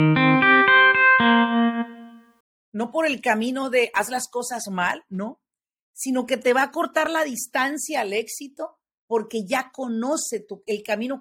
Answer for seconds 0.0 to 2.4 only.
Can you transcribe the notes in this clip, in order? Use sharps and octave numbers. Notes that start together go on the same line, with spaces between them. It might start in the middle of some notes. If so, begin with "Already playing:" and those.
Already playing: D#3
C4
G4
C5
C5
A#3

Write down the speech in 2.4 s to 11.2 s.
no por el camino de haz las cosas mal, no, sino que te va a cortar la distancia al éxito porque ya conoce el camino